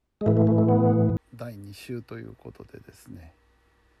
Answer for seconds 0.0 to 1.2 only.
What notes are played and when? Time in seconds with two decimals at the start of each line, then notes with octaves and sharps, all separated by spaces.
0.21 G#3
0.26 A2 E3 A3
0.37 A3
0.47 A3
0.58 A3
0.68 B3